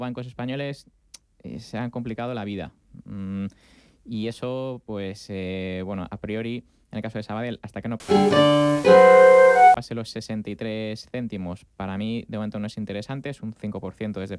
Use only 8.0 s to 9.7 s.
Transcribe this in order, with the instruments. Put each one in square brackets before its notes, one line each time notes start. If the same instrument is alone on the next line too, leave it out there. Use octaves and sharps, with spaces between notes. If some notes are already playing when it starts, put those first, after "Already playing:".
[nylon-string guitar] D3 G3 G#4
D3 D5
[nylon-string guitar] F#3 G#4 B4 [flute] C5
[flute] F#5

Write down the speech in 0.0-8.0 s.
Bancos españoles eh, se han complicado la vida. Mm, y eso, pues, eh, bueno, a priori, en el caso de Sabadell, hasta que no